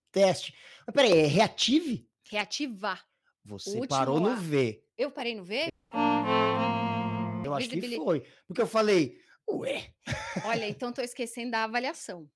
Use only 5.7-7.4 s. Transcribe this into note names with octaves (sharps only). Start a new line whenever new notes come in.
A2 F3 A#3 D4
A3 C4
A#3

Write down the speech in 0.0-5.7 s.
teste. Mas peraí, é reative? Reativar. Você parou no V. Eu parei no V?